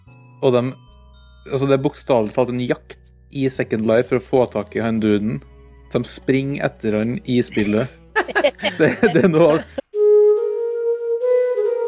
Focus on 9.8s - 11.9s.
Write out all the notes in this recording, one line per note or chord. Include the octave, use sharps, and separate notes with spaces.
G#4
A#4
B4
G#4
A#4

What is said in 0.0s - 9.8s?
Og de Altså, det er bokstavelig talt en jakt i Second Life for å få tak i han duden. De springer etter han i spillet. Det, det er noe